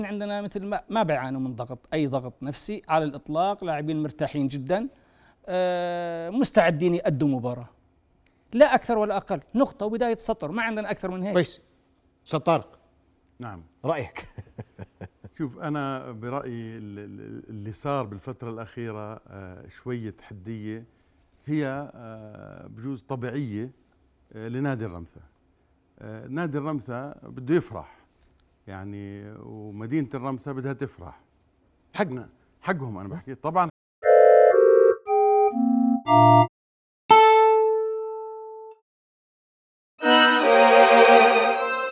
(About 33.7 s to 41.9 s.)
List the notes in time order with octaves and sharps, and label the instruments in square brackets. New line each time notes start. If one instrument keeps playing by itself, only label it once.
[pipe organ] A4 B4 C5 D5 D#5 F5
F#4 G4 A4 A#4 C5
G#4 G5
A#3 C4
A#2 D4 E5 F5 A#5 D6
[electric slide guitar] A4 A5
[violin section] B3 D#4 E6 F#6 G6
A#3 G4 C5 C#5 G5 D#6
C5 E6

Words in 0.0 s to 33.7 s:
عندنا مثل ما, ما بيعانوا من ضغط. أي ضغط نفسي على الإطلاق لاعبين مرتاحين جدا. آه مستعدين يأدوا مباراة. لا أكثر ولا أقل. نقطة وبداية سطر. ما عندنا أكثر من هيك. كويس. أستاذ طارق نعم. رأيك. شوف أنا برأيي اللي صار بالفترة الأخيرة آه، شوية حديه هي آه، بجوز طبيعية آه، لنادي الرمثا نادي الرمثا بده يفرح. يعني ومدينة الرمثا بدها تفرح. حقنا. حقهم أنا بحكي. طبعا